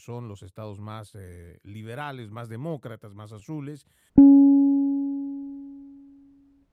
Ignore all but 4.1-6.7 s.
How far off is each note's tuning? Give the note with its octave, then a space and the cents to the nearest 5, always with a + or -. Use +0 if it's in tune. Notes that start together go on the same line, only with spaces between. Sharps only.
C#4 +10